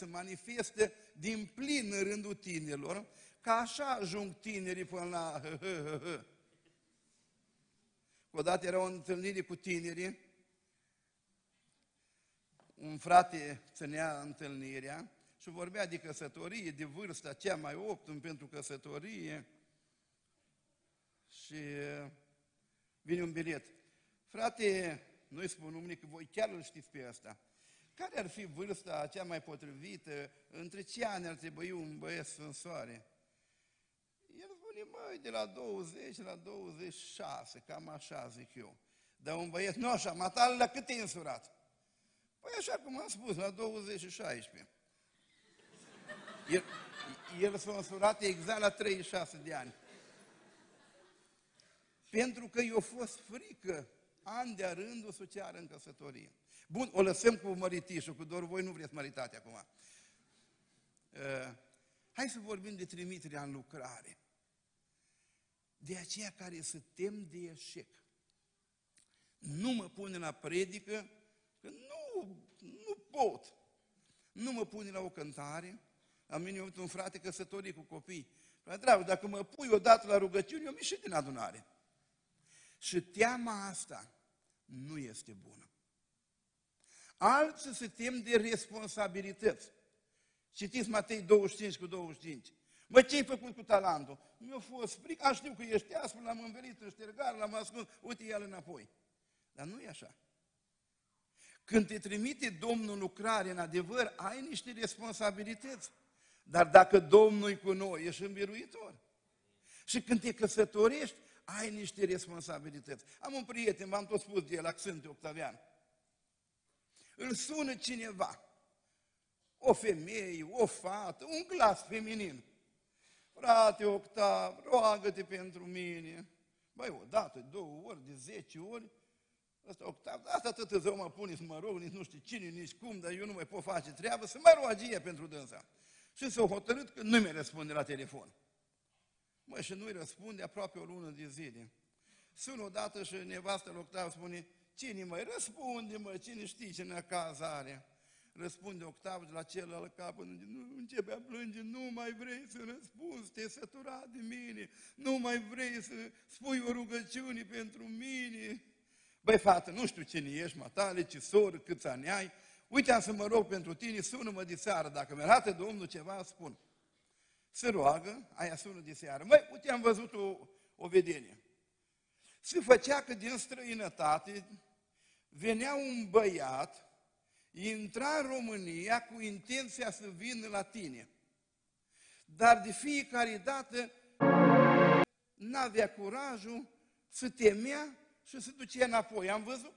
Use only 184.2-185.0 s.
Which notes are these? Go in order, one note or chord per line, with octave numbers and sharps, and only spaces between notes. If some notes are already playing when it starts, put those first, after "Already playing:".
Already playing: D3 F3 A#3 C#4 C#5
C5